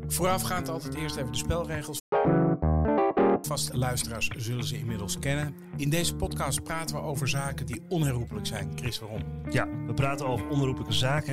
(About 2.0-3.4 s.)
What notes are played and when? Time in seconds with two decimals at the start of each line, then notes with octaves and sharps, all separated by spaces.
2.12 G#4 A#4 C#5 D#5 F5 G5
2.25 C#3 E3 F#3
2.62 D#2
2.85 A3 D4
2.98 E4 G4 C#5
3.17 G3 A#3 C#4 F4 G4 G#4